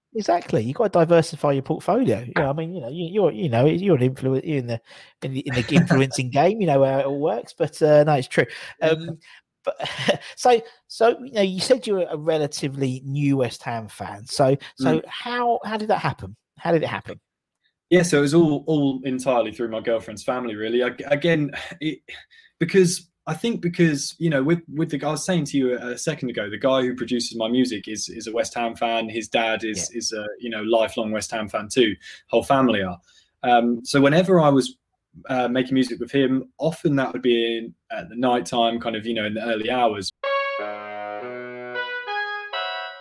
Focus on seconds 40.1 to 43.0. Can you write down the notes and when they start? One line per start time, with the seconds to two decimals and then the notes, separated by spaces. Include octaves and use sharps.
40.24 C#5
40.59 G#2
41.21 B2
41.75 B4
42.07 G#4 G#5
42.52 C5 C#5 E5 F#5 B5